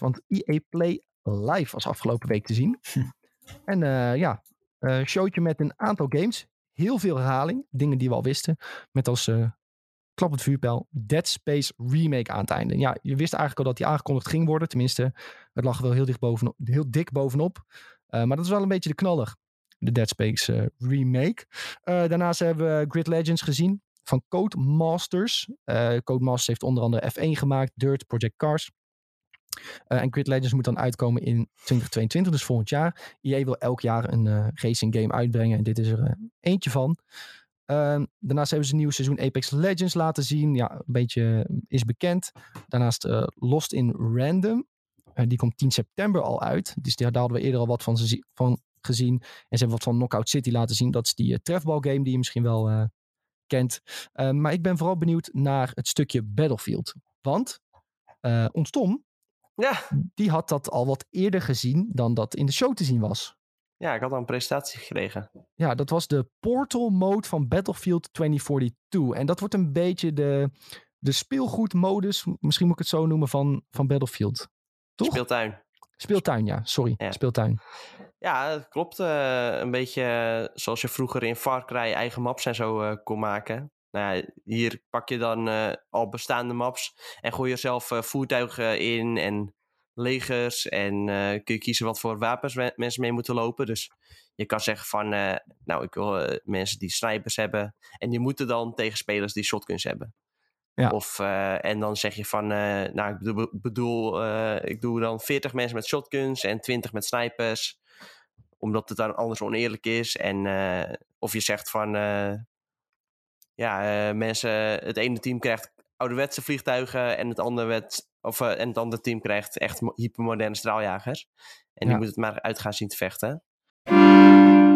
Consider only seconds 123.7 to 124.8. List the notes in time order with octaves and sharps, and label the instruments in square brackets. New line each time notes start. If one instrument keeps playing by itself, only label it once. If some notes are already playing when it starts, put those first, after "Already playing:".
[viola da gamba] G3 D4 F4